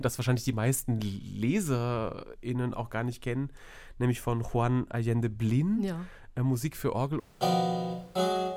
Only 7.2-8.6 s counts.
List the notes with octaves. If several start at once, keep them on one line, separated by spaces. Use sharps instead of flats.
B2 D#3 F3 B3 D5 G5
F#3 G#3 F#4 G#4